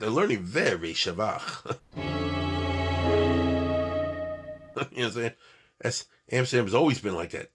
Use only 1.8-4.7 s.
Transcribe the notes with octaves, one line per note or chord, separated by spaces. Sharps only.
F2 D3 C#4 G4 E5
C4 E4 G#4 D#5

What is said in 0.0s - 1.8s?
They're learning very shavach.